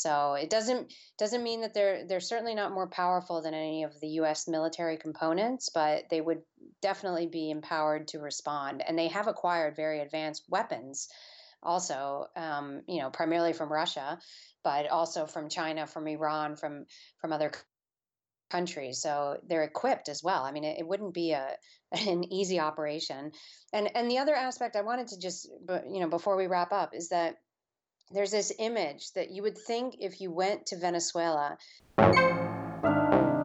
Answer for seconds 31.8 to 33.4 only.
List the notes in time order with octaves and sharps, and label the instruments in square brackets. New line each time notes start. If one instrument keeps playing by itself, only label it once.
[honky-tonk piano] A1 F3 [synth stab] F#2 A2
[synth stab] C5 C#7
[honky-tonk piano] G#1 E5 F6 [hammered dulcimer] D4 D#4
[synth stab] C2